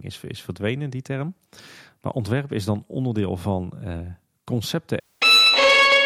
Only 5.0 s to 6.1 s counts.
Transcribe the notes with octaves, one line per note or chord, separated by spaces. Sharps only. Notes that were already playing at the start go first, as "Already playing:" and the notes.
E6
C#5